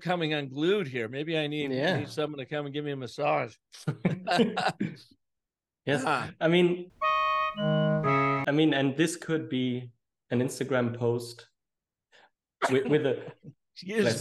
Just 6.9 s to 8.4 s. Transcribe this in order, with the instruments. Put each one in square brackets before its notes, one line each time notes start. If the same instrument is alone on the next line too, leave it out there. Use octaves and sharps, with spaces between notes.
[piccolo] D#5 [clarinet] C#6
[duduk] D#3 [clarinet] G#3 [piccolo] F#7
[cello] C#3 [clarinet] G#4 [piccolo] E5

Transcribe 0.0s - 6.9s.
coming unglued here. Maybe I need, yeah. need someone to come and give me a massage. yes. Ah. I mean,